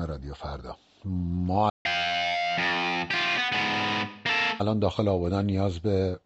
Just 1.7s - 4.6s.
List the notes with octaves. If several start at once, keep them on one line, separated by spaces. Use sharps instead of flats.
F5 G5
F2
F4 G4
B3
G#2 B3
A#3 A4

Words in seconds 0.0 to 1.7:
رادیو فردا. ما